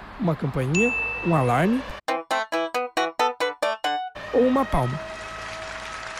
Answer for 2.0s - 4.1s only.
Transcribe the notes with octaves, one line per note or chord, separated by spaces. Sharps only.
E3 C4
A3 C4
E3 E4
B3
E3 F#4
B3 A4
D3 B4
A3 D5
D3 F#5